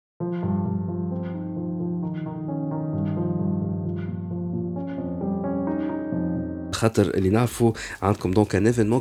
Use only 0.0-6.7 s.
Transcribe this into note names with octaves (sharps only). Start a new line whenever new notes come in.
F3
G2
G2
F3
C4
D#4
F3
F3
D#3
D#3
C#4
D#3
G2
F3
G2
G2
F3
A#2
F3
A#2
C#4
F2
G3
C#4
D#4
D#4
F2
F2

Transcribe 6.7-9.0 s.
خاطر اللي نعرفوا عندكم donc un événement